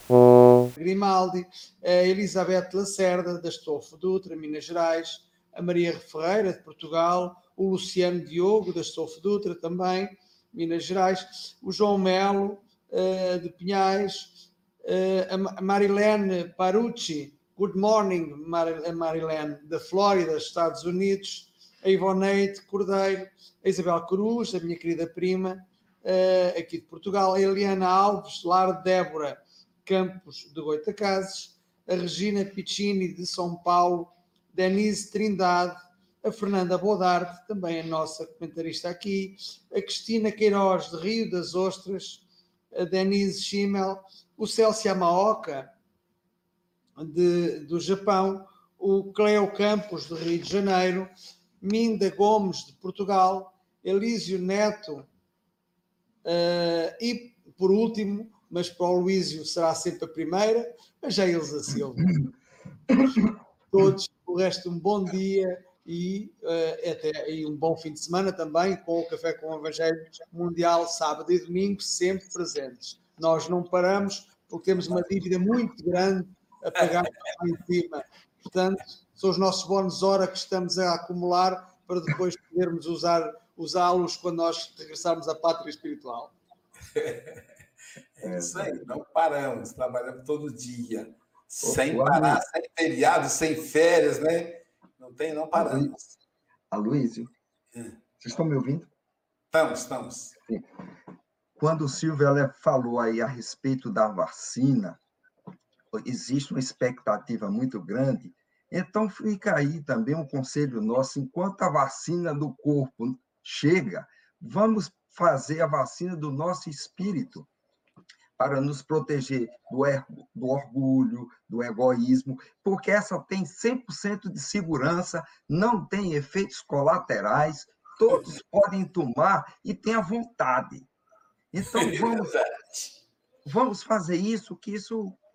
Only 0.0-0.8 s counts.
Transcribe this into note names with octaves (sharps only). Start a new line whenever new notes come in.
B2